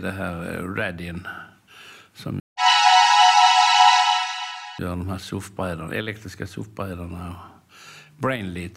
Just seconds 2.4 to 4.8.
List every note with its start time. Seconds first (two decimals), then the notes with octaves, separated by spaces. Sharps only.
2.56 F#5 G#5 A#5 B5 E6 F#6